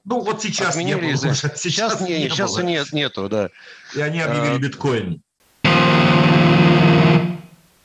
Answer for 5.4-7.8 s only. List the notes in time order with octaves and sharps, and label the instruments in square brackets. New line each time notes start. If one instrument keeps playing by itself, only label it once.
[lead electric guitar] D#2 F3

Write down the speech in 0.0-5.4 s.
Ну, вот сейчас отменили не было. Сейчас, сейчас, не, не сейчас было. нет, нету, да. И они объявили а... биткоин.